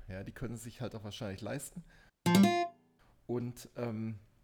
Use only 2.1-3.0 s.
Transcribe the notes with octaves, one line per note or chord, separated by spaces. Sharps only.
F3
G3
F4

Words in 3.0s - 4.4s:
Und ähm,